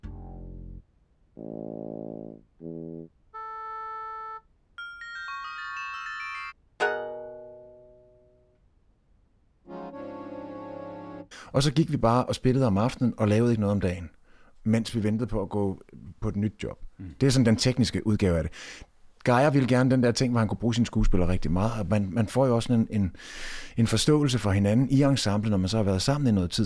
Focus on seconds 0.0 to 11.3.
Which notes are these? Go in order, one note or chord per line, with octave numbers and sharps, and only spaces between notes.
F1 D4
A1
E2
A4
F6
A#6
G6
C#6
D#6
A6
E7
E6
A6
D7
C7
B2 G#4 A#4 F#5
F3 F#3 G#3 C#4 D#4 F4
G#2 F3 C#4 D4 C#5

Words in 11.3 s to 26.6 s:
og så gik vi bare og spillede om aftenen og lavede ikke noget om dagen, mens vi ventede på at gå på et nyt job. Mm. Det er sådan den tekniske udgave af det. Geir ville gerne den der ting, hvor han kunne bruge sine skuespillere rigtig meget. Og man, man får jo også en, en, en forståelse for hinanden i ensemblet, når man så har været sammen i noget tid.